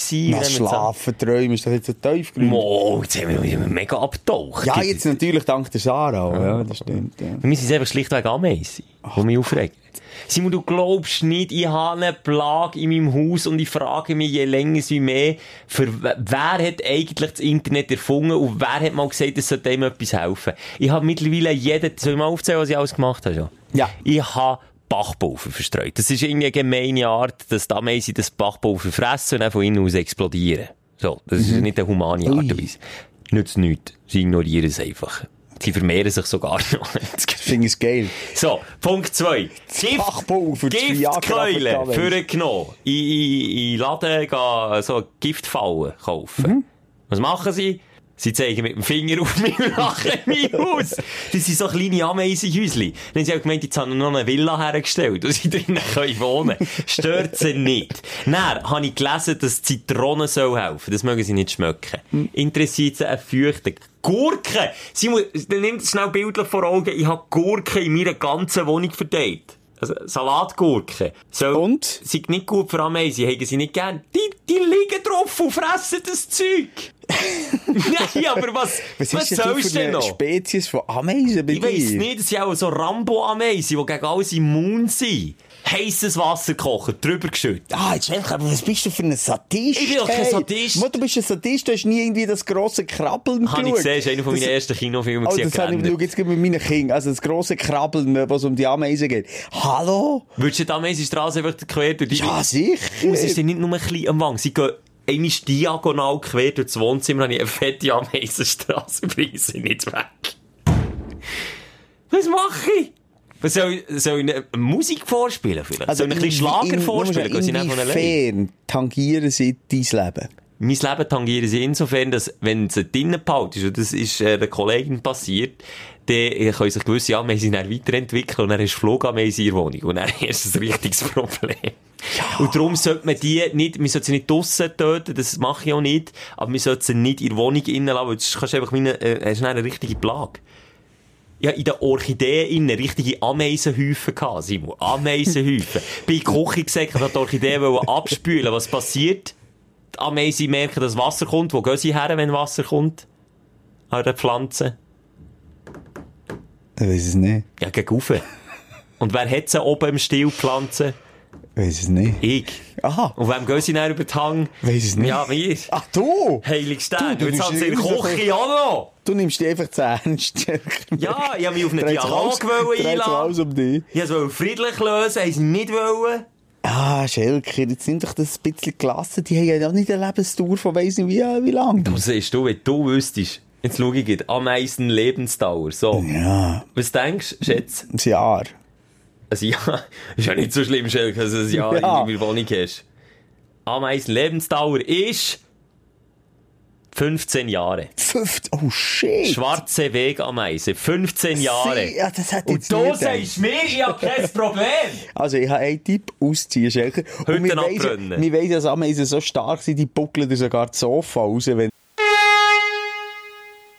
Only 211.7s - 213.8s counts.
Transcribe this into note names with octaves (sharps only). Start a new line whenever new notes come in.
G#4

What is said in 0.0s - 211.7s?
gewesen. Wir schlafen, träumen, ist das jetzt so tief gesagt, Mo, jetzt haben wir mega abgetaucht. Ja, jetzt natürlich dank der Sarah ja, das stimmt. Ja. Wir sind einfach schlichtweg Ameisen, die mich aufregen. Simon, du glaubst nicht, ich habe eine Plage in meinem Haus und ich frage mich je länger wie mehr, für wer hat eigentlich das Internet erfunden und wer hat mal gesagt, es sollte dem etwas helfen. Ich habe mittlerweile jeden, soll ich mal aufzählen, was ich alles gemacht habe schon? Ja. Ich habe Bachpulver verstreut. Das ist irgendwie eine gemeine Art, dass die Ameisen das Bachpulver fressen und dann von innen aus explodieren. So, das ist nicht eine humane Art und. Weise. Nützt nichts. Sie ignorieren es einfach. Sie vermehren sich sogar noch. Ich finde es geil. So, Punkt 2. Gift, Bachpulver, das Viagra für die Giftkeule Ameisen. für genommen. In, in, in Laden gehen, so Giftfallen kaufen. Mhm. Was machen sie? Sie zeigen mit dem Finger auf mich und lachen mich aus. Das sind so kleine Ameisenhäuschen. Dann haben sie auch gemeint, jetzt haben noch eine Villa hergestellt, wo sie drinnen können wohnen Stört sie nicht. Dann habe ich gelesen, dass Zitronen soll helfen. Das mögen sie nicht schmecken. Hm. Interessiert sie eine Feuchte Gurken. Simon, nimm schnell Bilder vor Augen. Ich habe Gurken in meiner ganzen Wohnung verteilt. Also Salatgurken. So, Und? Sind nicht gut für Ameisen, haben sie nicht gern. Die, die liegen drauf und fressen das Zeug. Nein, aber was, Was, was, sollst du denn noch? Spezies von Ameisen bei Ich weiss nicht, das sind auch so Rambo-Ameisen, die gegen alles immun sind. Heisses Wasser kochen, drüber geschüttet. Ah, jetzt Schelke, aber was bist du für ein Sadist? Ich bin doch kein Sadist. Mo, Du bist ein Sadist, du hast nie irgendwie das grosse Krabbeln Habe ich geschaut. gesehen, das ist einer von meinen ersten Kinofilmen. Oh, das habe ich, schau jetzt mit meinen Kindern. Also das grosse Krabbeln, was um die Ameisen geht. Hallo? Würdest du die Ameisenstraße einfach quer durch die... Ja, sicher. Und es ist nicht nur ein bisschen am Wang. Sie gehen einmal diagonal quer durch das Wohnzimmer, habe ich eine fette Ameisenstraße, bringen sie nicht weg. Was mache ich? Was soll, soll ich Musik vorspielen vielleicht? soll ich ein bisschen Also in- Schlager in- vorspielen? Allein? Inwiefern tangieren sie dein Leben? Mein Leben tangieren sie insofern, dass, wenn es drinnen behalten ist, und das ist äh, einer Kollegin passiert, dann äh, können sich gewisse Ameisen dann weiterentwickeln und dann hast du Flugameisen in der Wohnung. Und dann ist ein richtiges Problem. Und darum sollte man die nicht, man sollte sie nicht draussen töten, das mache ich auch nicht, aber man sollte sie nicht in der Wohnung innen lassen, weil sonst kannst du einfach meine, äh, hast eine richtige Plage. Ja, in den Orchideen innen richtige Ameisenhäufen gehabt, Simon. Ameisenhäufen. Bei der Küche gesagt, ich wollte die Orchideen wollen abspülen. Was passiert? Die Ameisen merken, dass Wasser kommt. Wo gehen sie her, wenn Wasser kommt? An der Pflanze? Ich weiß es nicht. Ja, gegen rauf. Und wer hat sie oben im Stiel Pflanzen? Ich weiß es nicht. Ich. Aha. Und wem gehen sie dann über den Hang? Weiss es nicht. Ja, wir. Ach, du! Heiligstein. Du, du Jetzt nimmst sie in der immer so Küche auch noch. Du nimmst dich einfach zu ernst. Ja, ich habe mich auf einen Dialog wollen einladen. alles um dich. Ich wollte es friedlich lösen, haben sie nicht wollen. Ah, Schelke, jetzt nimm doch das ein bisschen gelassen. Die haben ja auch nicht eine Lebensdauer von weiss nicht wie, wie lang. Du siehst du, wenn du wüsstest. Jetzt schau ich gerade. Ameisen Lebensdauer. So. Ja, Was denkst du, Schätz? ein Jahr. Also ja, ist ja nicht so schlimm, Schelke, dass du ein Jahr Ja. in deiner Wohnung hast. Ameisen Lebensdauer ist 15 Jahre. Fünft, oh shit. Schwarze Wegameise, 15 Jahre. Sie- Ja, das ich Und du sagst mir, ich habe kein Problem. Also, ich habe einen Tipp, ausziehen, Schelke. Heute wir abbrennen. wir weiss, dass Ameisen so stark sind, die buckeln dir sogar das Sofa raus, wenn